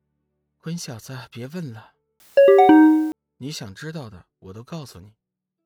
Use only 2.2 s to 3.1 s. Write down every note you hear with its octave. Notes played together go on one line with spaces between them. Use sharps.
C#5
G4
F#5
D#4